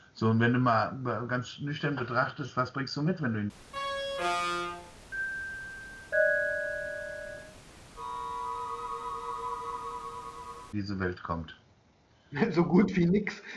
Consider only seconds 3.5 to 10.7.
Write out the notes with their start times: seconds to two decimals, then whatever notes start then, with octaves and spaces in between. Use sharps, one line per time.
3.74 C#5
4.19 F3
5.12 G6
6.12 D5 D#5 F#6 G#6
7.96 A#4 B5 C#6 D#6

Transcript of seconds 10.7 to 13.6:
diese Welt kommst? so gut wie nix.